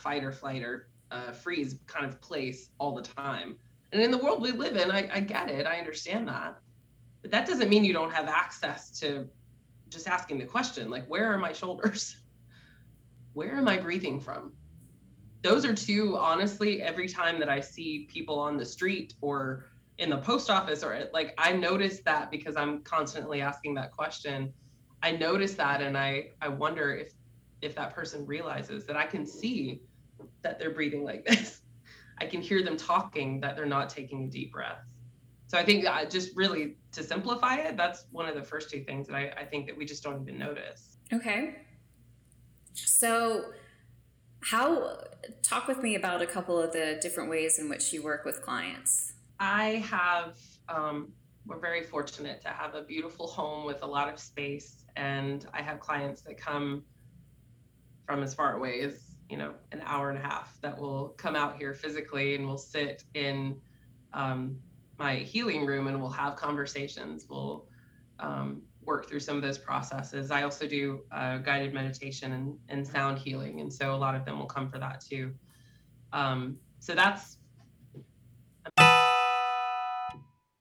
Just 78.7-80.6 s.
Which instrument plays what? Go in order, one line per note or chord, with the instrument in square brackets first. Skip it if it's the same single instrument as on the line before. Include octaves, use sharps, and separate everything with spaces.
[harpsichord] B4 A5 [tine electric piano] F#5 D#6 E6